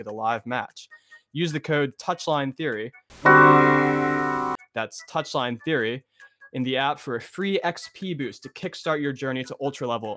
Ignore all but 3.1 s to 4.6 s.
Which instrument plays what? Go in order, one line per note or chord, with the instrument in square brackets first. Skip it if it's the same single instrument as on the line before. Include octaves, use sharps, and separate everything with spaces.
[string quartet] D3 [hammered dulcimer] G3 C4 F#4